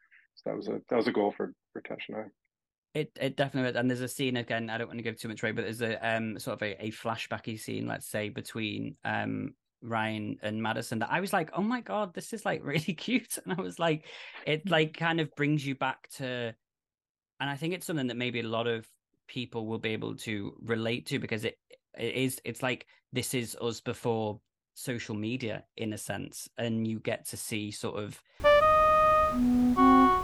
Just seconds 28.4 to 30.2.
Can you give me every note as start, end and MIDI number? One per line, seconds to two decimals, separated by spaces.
28.44 28.57 74
28.61 29.35 75
29.32 29.73 59
29.77 30.04 60
29.77 30.19 66